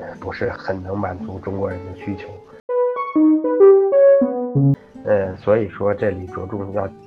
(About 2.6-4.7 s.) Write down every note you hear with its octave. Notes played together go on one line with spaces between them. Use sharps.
B4
C#6
D#4
B4
G4
C#5
B3
C#3